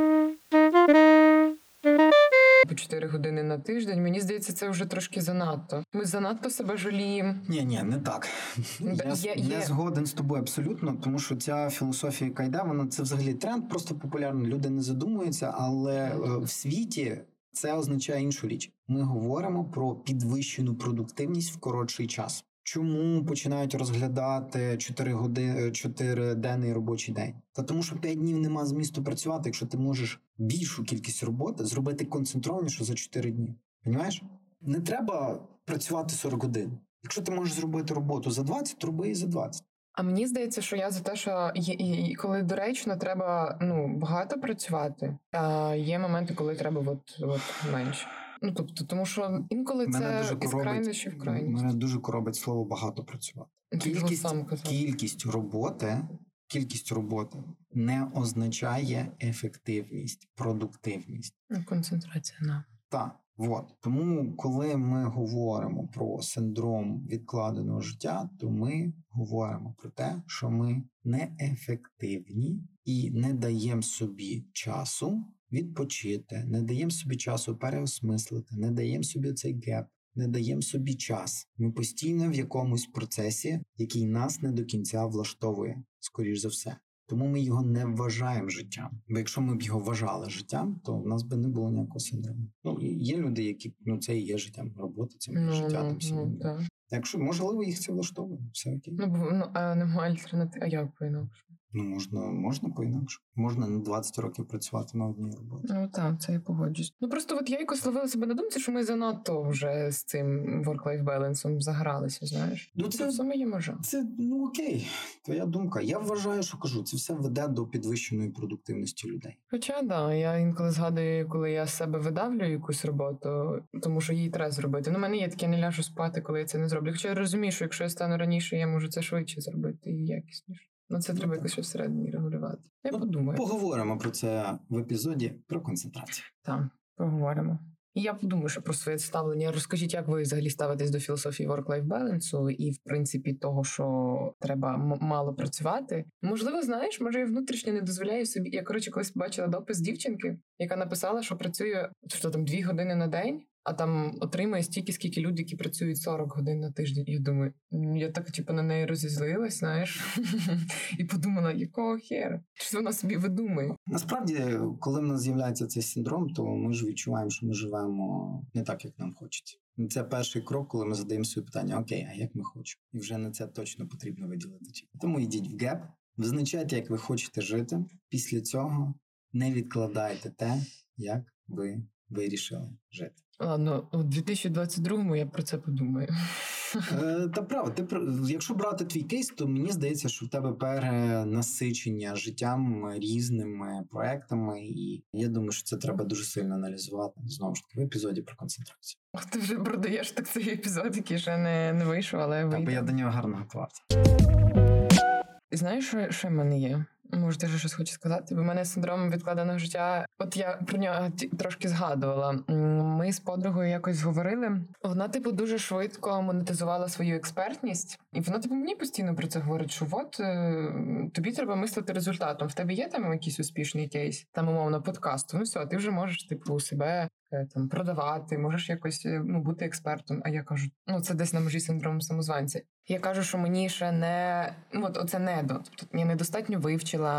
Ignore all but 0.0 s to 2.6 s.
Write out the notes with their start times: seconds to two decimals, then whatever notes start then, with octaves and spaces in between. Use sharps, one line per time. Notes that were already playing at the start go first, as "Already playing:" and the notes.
Already playing: D#4
0.53 D#4
0.73 F4
0.88 D4
0.93 D#4
1.85 D4
1.99 D#4
2.11 D5
2.32 C5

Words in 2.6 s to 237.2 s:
по 4 години на тиждень. Мені здається, це вже трошки занадто. Ми занадто себе жаліємо. Ні, ні, не так. Я є, є. не згоден з тобою абсолютно, тому що ця філософія, яка йде, вона це взагалі тренд, просто популярний. Люди не задумуються, але е, в світі. Це означає іншу річ. Ми говоримо про підвищену продуктивність в коротший час. Чому починають розглядати 4 години 4 денний робочий день? Та тому, що 5 днів нема змісту працювати, якщо ти можеш більшу кількість роботи зробити концентрованіше за 4 дні. Понімаєш? Не треба працювати 40 годин. Якщо ти можеш зробити роботу за 20, то роби і за 20. А мені здається, що я за те, що є, коли доречно треба ну багато працювати, а є моменти, коли треба от, от менше. Ну тобто, тому що інколи мене це дуже із крайнощів в крайність. Мене дуже коробить слово багато працювати. Кількість, кількість роботи кількість роботи не означає ефективність, продуктивність. Концентрація на так. От. Тому, коли ми говоримо про синдром відкладеного життя, то ми говоримо про те, що ми неефективні і не даємо собі часу відпочити, не даємо собі часу переосмислити, не даємо собі цей геп, не даємо собі час. Ми постійно в якомусь процесі, який нас не до кінця влаштовує, скоріш за все. Тому ми його не вважаємо життям. Бо якщо ми б його вважали життям, то в нас би не було ніякого синдрому. Ну є люди, які ну це і є життям, робота це ну, життя там всі. Якщо можливо, їх це влаштовує, все окей. Ну ну а немає альтернативи, а як по інакше? Ну, можна можна по-інакше. Можна на 20 років працювати на одній роботі. Ну так, це я погоджусь. Ну просто от я якось ловила себе на думці, що ми занадто вже з цим work-life балансом загралися. Знаєш, ну це саме є межа. Це ну окей, твоя думка. Я вважаю, що кажу, це все веде до підвищеної продуктивності людей. Хоча да, я інколи згадую, коли я з себе видавлю якусь роботу, тому що її треба зробити. Ну, мене є таке не ляжу спати, коли я це не зроблю. Хоча я розумію, що якщо я стану раніше, я можу це швидше зробити і якісніше. Ну, це треба якось всередині регулювати. Я ну, подумаю. Поговоримо про це в епізоді про концентрацію. Так, поговоримо. І я подумаю, що про своє ставлення. Розкажіть, як ви взагалі ставитесь до філософії work-life balance і, в принципі, того, що треба м- мало працювати. Можливо, знаєш, може я внутрішньо не дозволяю собі. Я коротше колись побачила допис дівчинки, яка написала, що працює що там дві години на день а там отримує стільки, скільки люди, які працюють 40 годин на тиждень. Я думаю, я так типу, на неї розізлилась, знаєш, і подумала, якого хера? Що вона собі видумує? Насправді, коли в нас з'являється цей синдром, то ми ж відчуваємо, що ми живемо не так, як нам хочеться. Це перший крок, коли ми задаємо собі питання: Окей, а як ми хочемо? І вже на це точно потрібно виділити час. Тому йдіть в геп, визначайте, як ви хочете жити. Після цього не відкладайте те, як ви вирішили жити. Ладно, у 2022-му я про це подумаю. Е, та правда, ти якщо брати твій кейс, то мені здається, що в тебе перенасичення життям різними проектами, і я думаю, що це треба дуже сильно аналізувати знову ж таки в епізоді про концентрацію. Ти вже продаєш так цей епізод, який ще не не вийшов, але вийде. бо я до нього гарно готувався. Знаєш, що, що в мене є? Може, ти щось хочеш сказати? Бо в мене синдром відкладеного життя. От я про нього трошки згадувала. Ми з подругою якось говорили. Вона, типу, дуже швидко монетизувала свою експертність, і вона типу мені постійно про це говорить: що от е, тобі треба мислити результатом. В тебе є там якийсь успішний кейс, там умовно подкасту. Ну все, ти вже можеш типу себе Е, там продавати, можеш якось е, ну, бути експертом. А я кажу, ну це десь на межі синдрому самозванця. Я кажу, що мені ще не ну, от оце недо. Тобто я недостатньо вивчила,